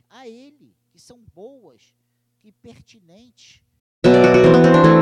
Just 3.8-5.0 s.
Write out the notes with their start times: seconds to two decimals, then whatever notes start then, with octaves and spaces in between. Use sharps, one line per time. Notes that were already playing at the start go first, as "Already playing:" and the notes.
4.04 B2 F#3 B3 E5
4.14 D5
4.24 F#4
4.34 F#4
4.44 E3 B3 C4
4.54 B3
4.64 C4
4.74 D4
4.84 E3 A3 E4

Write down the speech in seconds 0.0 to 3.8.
a Ele, que são boas, que pertinentes,